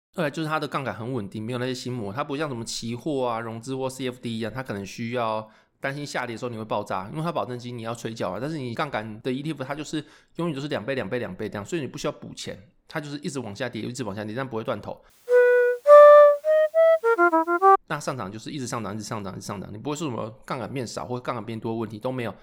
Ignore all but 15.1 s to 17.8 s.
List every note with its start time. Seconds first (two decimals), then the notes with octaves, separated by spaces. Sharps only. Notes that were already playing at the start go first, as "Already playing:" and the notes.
15.29 B4
15.87 D5
16.45 D#5
16.74 E5
17.03 A#4
17.17 F4
17.32 E4
17.46 F4
17.61 G4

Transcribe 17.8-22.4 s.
那上涨就是一直上涨、一直上涨、一直上涨，你不会说什么杠杆变少或杠杆变多的问题都没有。